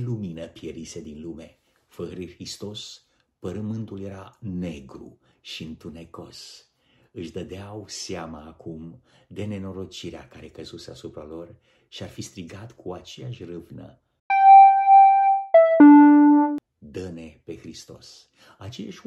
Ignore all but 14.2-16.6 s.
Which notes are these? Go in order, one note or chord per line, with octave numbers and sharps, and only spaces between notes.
G5
E5
D4